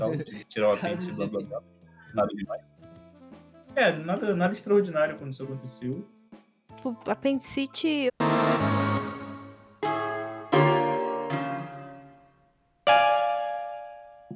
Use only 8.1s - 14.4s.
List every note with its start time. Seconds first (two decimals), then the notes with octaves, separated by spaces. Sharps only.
8.20 D#3 A3 A#3 C4 E4
8.60 G#2 C#4
9.83 A2 G#4
10.52 D3 A#3 F4 G4 C#5
11.30 C#3 F3
12.87 D5 F5 G#5